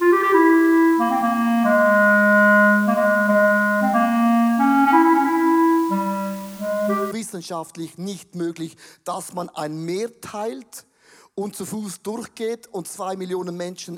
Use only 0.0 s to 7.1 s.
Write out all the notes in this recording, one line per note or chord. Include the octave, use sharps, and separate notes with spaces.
F4
G4
G4
E4
A#3
C4
A#3
G#3
A#3
G#3
G#3
C4
A#3
C#4
C#4
E4
E4
C#4
E4
G3
G#3
G4